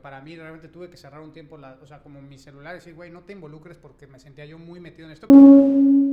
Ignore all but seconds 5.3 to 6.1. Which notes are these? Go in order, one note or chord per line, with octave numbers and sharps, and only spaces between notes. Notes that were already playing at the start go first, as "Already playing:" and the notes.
Already playing: C#4